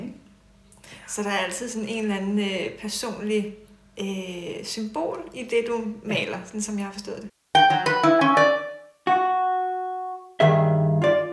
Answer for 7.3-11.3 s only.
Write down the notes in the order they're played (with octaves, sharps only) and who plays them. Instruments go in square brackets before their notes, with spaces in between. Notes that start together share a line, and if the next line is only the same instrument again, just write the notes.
[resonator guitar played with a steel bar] G5
F#3
B4
E4
C#4
D5
[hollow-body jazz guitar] F#4
G2 D#3 G#4 E5
F4 D5